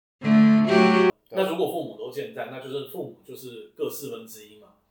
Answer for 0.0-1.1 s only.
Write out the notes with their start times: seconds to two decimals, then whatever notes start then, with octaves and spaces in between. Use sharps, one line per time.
0.22 D3 A3
0.67 F#3 F#4 G4